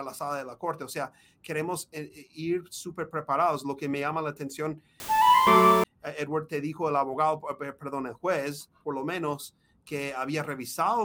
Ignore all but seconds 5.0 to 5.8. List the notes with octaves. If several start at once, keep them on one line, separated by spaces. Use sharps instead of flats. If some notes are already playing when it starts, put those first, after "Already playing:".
A5
B5
C6
F#3 A3 D6